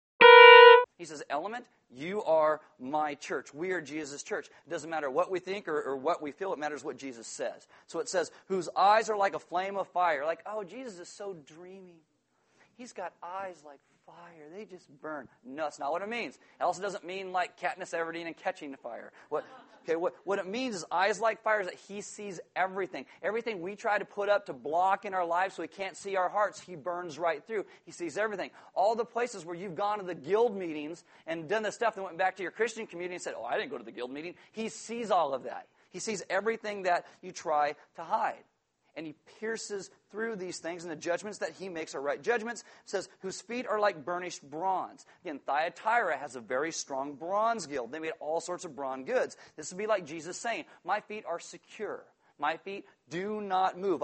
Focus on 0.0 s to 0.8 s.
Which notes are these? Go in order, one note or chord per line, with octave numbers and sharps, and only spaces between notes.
A#4 B4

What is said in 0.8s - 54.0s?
He says, Element, you are my church. We are Jesus' church. It doesn't matter what we think or, or, what we feel, it matters what Jesus says. So it says, whose eyes are like a flame of fire. Like, oh, Jesus is so dreamy. He's got eyes like fire. They just burn. No, that's not what it means. It also doesn't mean like Katniss Everdeen and catching the fire. What, okay, what, what it means is eyes like fire is that he sees everything. Everything we try to put up to block in our lives so we can't see our hearts, he burns right through. He sees everything. All the places where you've gone to the guild meetings and done the stuff and went back to your Christian community and said, oh, I didn't go to the guild meeting. He sees all of that. He sees everything that you try to hide and he pierces through these things, and the judgments that he makes are right judgments. It says, whose feet are like burnished bronze. Again, Thyatira has a very strong bronze guild. They made all sorts of bronze goods. This would be like Jesus saying, My feet are secure. My feet do not move.